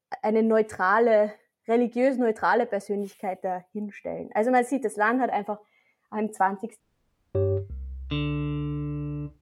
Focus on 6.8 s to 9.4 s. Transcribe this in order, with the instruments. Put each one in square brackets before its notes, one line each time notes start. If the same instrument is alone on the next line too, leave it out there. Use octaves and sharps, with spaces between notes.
[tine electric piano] G2 G4 C#5
C2
[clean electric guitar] D3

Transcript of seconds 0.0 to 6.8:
eine neutrale, religiös neutrale Persönlichkeit dahinstellen. Also man sieht, das Land hat einfach im 20.